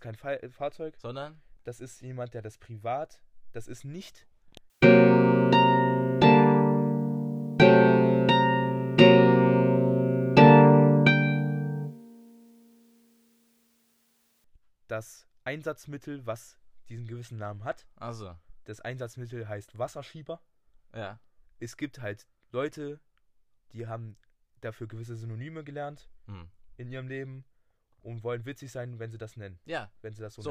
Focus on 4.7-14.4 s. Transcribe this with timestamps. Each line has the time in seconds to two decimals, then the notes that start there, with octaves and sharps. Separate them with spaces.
4.82 C3 F#3 A#3 G5
5.52 A#5
6.21 D3 G3 A#3 A5
7.60 C3 F#3 A3 G5
8.29 A#5
8.98 C3 F#3 A#3 A#5
10.37 D3 G3 A#3 A5
11.06 G5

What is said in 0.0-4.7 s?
kein Fa äh, Fahrzeug. Sondern? Das ist jemand, der das privat. Das ist nicht